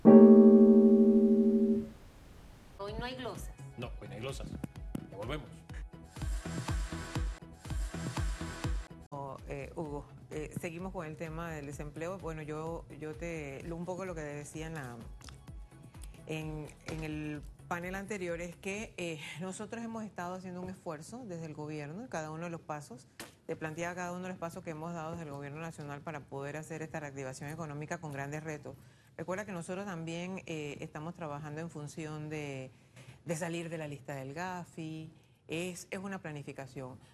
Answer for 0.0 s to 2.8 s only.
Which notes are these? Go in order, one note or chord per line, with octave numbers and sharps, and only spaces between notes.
A3 A#3 D#4 G4 C#5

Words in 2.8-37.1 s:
hoy no hay glosas. No, hoy no hay glosas. Ya volvemos. Eh, Hugo, eh, seguimos con el tema del desempleo. Bueno, yo, yo te, un poco lo que decía en, la, en, en el panel anterior es que eh, nosotros hemos estado haciendo un esfuerzo desde el gobierno, cada uno de los pasos, de plantear cada uno de los pasos que hemos dado desde el gobierno nacional para poder hacer esta reactivación económica con grandes retos. Recuerda que nosotros también eh, estamos trabajando en función de, salir de la lista del GAFI, es, es una planificación.